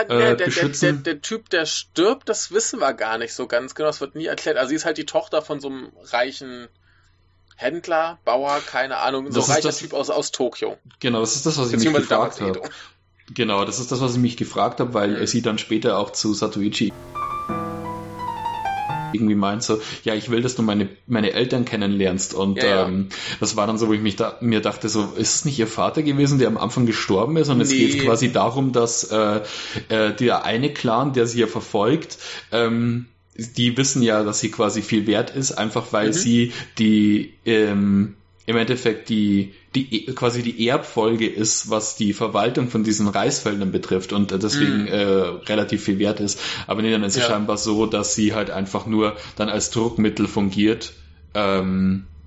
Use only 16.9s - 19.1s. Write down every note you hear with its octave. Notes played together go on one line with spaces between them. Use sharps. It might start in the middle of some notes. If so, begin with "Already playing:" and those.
Already playing: F2 C3
D6
C#6
D6
G#2 E3 D6
B5
B5
A#5
A5
A#5
A5
G5
G#5
D#3 A5